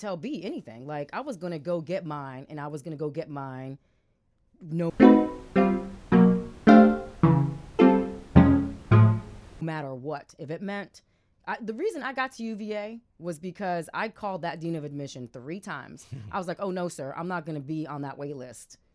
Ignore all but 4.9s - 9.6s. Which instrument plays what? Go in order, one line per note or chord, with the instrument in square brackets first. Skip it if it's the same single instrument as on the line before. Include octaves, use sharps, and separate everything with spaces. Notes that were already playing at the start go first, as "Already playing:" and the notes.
[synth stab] A3 C4 D#4 F#4 B4
G3 C4 F4
B2 F#3 A#3
A3 D4 G4 C5 F5
E2 C#3 E3
G3 C4 F4 A4
F2 C3 F3 G#3 C#4
A2 F3 G#3